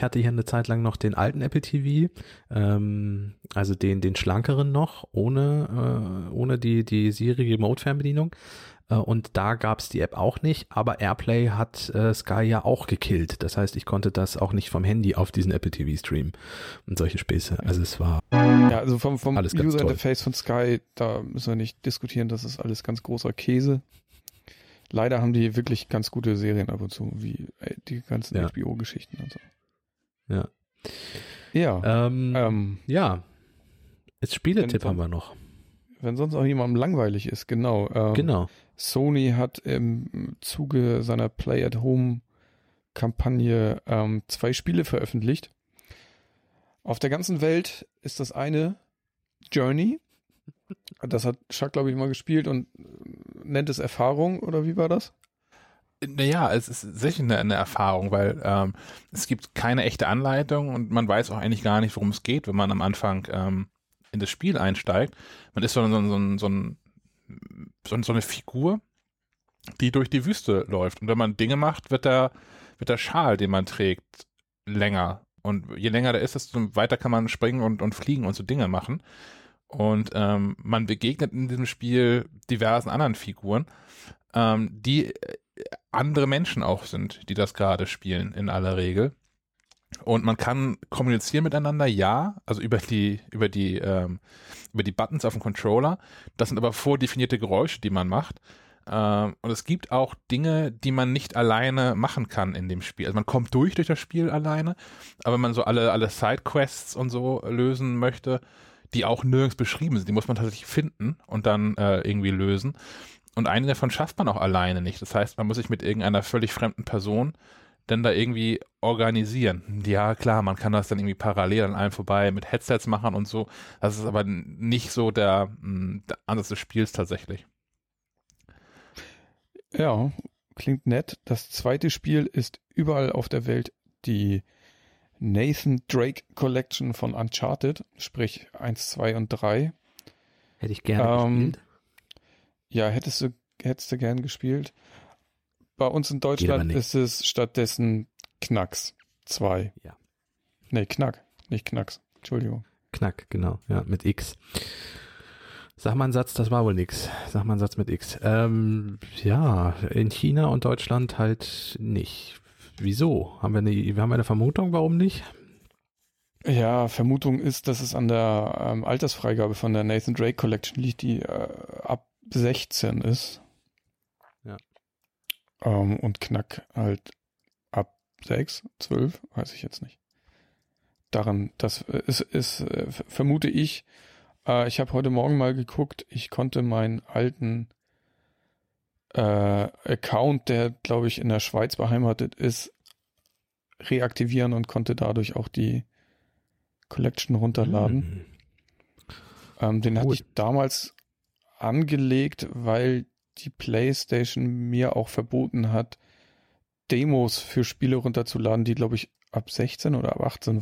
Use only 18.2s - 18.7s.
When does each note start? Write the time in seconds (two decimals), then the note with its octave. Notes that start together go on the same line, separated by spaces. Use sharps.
18.32 B2 B3 D4 G#5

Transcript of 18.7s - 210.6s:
Ja, also vom, vom User. Interface von Sky, da müssen wir nicht diskutieren, das ist alles ganz großer Käse. Leider haben die wirklich ganz gute Serien ab und zu, wie äh, die ganzen Ja. HBO-Geschichten und so. ja. Ja, Ähm, ähm, ja. Jetzt Spieletipp haben wir noch. wenn sonst auch jemandem langweilig ist, genau. Ähm, Genau. Sony hat im Zuge seiner Play-at-Home-Kampagne ähm, zwei Spiele veröffentlicht. Auf der ganzen Welt ist das eine Journey. Das hat Chuck, glaube ich, mal gespielt und äh, nennt es Erfahrung, oder wie war das? Naja, es ist sicher eine, eine Erfahrung, weil ähm, es gibt keine echte Anleitung und man weiß auch eigentlich gar nicht, worum es geht, wenn man am Anfang ähm, in das Spiel einsteigt. Man ist so, so, so, so, ein, so, so eine Figur, die durch die Wüste läuft. Und wenn man Dinge macht, wird der, wird der Schal, den man trägt, länger. Und je länger der ist, desto weiter kann man springen und, und fliegen und so Dinge machen. Und ähm, man begegnet in diesem Spiel diversen anderen Figuren, ähm, die äh, andere Menschen auch sind, die das gerade spielen in aller Regel. Und man kann kommunizieren miteinander, ja, also über die, über die, ähm, über die Buttons auf dem Controller. Das sind aber vordefinierte Geräusche, die man macht. Ähm, und es gibt auch Dinge, die man nicht alleine machen kann in dem Spiel. Also man kommt durch durch das Spiel alleine, aber wenn man so alle, alle Sidequests und so lösen möchte, die auch nirgends beschrieben sind, die muss man tatsächlich finden und dann äh, irgendwie lösen. Und einige davon schafft man auch alleine nicht. Das heißt, man muss sich mit irgendeiner völlig fremden Person denn da irgendwie organisieren. Ja, klar, man kann das dann irgendwie parallel an einem vorbei mit Headsets machen und so. Das ist aber nicht so der, mh, der Ansatz des Spiels tatsächlich. Ja, klingt nett. Das zweite Spiel ist überall auf der Welt die Nathan Drake Collection von Uncharted, sprich 1, 2 und 3. Hätte ich gerne Ähm, gespielt. Ja, hättest du, hättest du gern gespielt. Bei uns in Deutschland ist es stattdessen Knacks 2. Ja. Nee, Knack, nicht Knacks. Entschuldigung. Knack, genau, ja, mit X. Sag mal einen Satz, das war wohl nix. Sag mal einen Satz mit X. Ähm, ja, in China und Deutschland halt nicht. Wieso? Haben wir eine, wir haben eine Vermutung, warum nicht? Ja, Vermutung ist, dass es an der ähm, Altersfreigabe von der Nathan Drake Collection liegt, die äh, ab 16 ist. Ja. Ähm, und Knack halt ab 6, 12, weiß ich jetzt nicht. Daran, das ist, ist äh, vermute ich. Äh, ich habe heute Morgen mal geguckt, ich konnte meinen alten äh, Account, der glaube ich in der Schweiz beheimatet ist, reaktivieren und konnte dadurch auch die Collection runterladen. Hm. Ähm, den hatte Cool. ich damals angelegt, weil die PlayStation mir auch verboten hat, Demos für Spiele runterzuladen, die glaube ich ab 16 oder ab 18